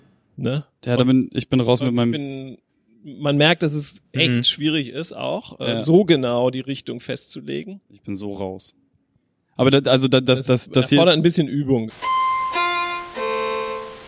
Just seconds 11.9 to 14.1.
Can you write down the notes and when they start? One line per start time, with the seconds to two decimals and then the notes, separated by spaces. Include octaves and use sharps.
12.01 C6
12.53 F4
13.14 A3 C5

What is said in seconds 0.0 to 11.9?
ne. Ja, da bin, ich bin raus mit meinem. bin, man merkt, dass es echt Mhm. schwierig ist, auch äh, Ja. so genau die Richtung festzulegen. Ich bin so raus. Aber da, also da, das, das, das hier erfordert ist, ein bisschen Übung.